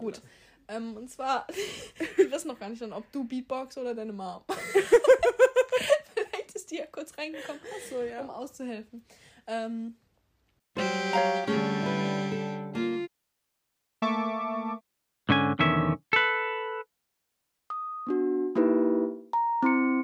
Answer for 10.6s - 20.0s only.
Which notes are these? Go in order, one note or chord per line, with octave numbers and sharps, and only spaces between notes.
F#3 G3 G4 C5
C#5 F5 A#5
D3 G3 A3 C#4 G4 G#4
E4 B4
A4
A#3 F4
A3 A#3 E5 A5 C#6 D6
G#2 D3 C#4 G#5
B1 E2 D3 D#3 C#4 E5
A4 B4
D#6
B3 D4 F#4
A#3 D#4 E4 G4 B4
A#5
C4 E4 C6 C#7